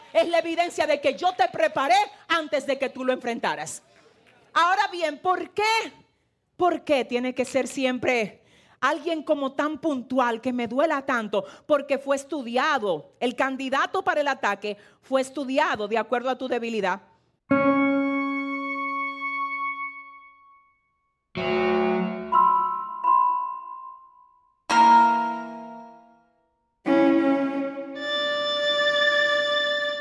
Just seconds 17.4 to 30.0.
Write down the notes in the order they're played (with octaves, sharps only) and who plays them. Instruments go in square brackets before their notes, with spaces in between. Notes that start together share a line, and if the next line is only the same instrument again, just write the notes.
[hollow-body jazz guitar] C#4 [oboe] C#6
[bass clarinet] D2 [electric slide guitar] F#3
[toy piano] B5 C6 E6
B5 C6
[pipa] E3 A#3 A#4
[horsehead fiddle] C#4 E4
C#4
[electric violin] D5 A6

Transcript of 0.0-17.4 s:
es la evidencia de que yo te preparé antes de que tú lo enfrentaras. Ahora bien, ¿por qué? ¿Por qué tiene que ser siempre alguien como tan puntual que me duela tanto? Porque fue estudiado. El candidato para el ataque fue estudiado de acuerdo a tu debilidad.